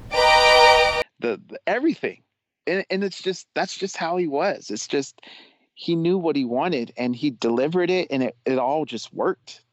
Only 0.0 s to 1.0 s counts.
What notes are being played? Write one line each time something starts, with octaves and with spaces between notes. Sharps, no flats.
B4 D#5 G5 A#5 D6 D7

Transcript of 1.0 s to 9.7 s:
the, the everything. And, and it's just that's just how he was. It's just he knew what he wanted and he delivered it and it, it all just worked.